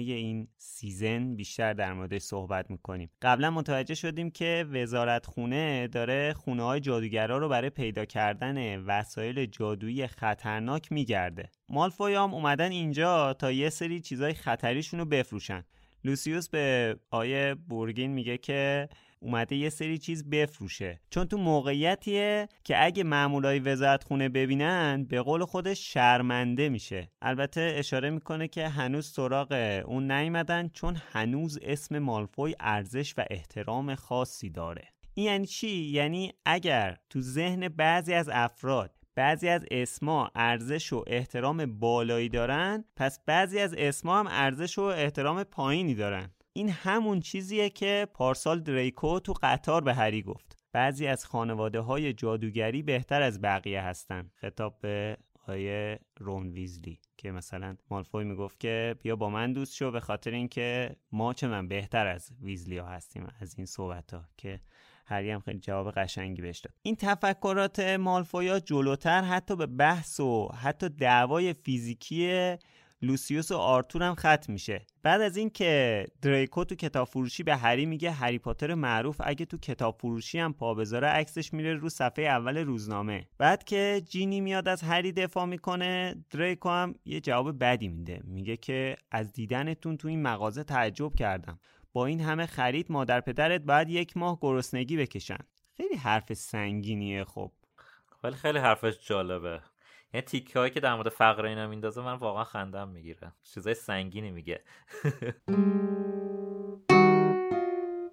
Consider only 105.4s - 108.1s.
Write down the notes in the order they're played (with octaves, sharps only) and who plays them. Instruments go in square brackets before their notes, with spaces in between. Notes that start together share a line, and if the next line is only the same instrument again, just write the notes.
[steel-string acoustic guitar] G3 G#3
[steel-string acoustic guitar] D#3 G3 F#5 [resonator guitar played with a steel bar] F#4
[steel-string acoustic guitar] F4 D#5